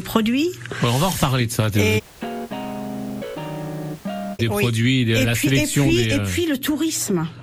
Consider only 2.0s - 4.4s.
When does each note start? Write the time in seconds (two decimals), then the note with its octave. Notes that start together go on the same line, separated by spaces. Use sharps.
2.22 A#3 F#4 G#4 B4 F5
2.51 C3 G#3 C4 D#5 F#5 A#5
3.22 A4 B4 C#5
3.36 D3 D#3 F#3 D5 A#5
4.05 G3 D#5 F5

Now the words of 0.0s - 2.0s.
produits. Ouais, on va en reparler de ça, de- Et-